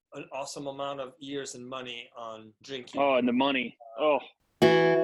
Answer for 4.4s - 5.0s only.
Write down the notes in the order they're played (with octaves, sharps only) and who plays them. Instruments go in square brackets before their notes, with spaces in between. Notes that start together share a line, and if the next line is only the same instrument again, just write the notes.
[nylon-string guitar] E3 F#4